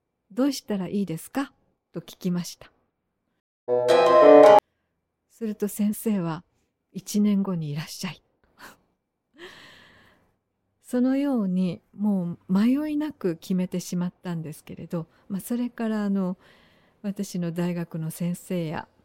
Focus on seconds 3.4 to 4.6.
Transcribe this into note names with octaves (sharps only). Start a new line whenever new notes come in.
B2
F3 C4 E5 G#5
C5 D#5
D3
G#3 A3 C#4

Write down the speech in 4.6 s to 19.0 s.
すると先生は、一年後にいらっしゃい。そのようにもう迷いなく決めてしまったんですけれど、まあ、それからあの私の大学の先生や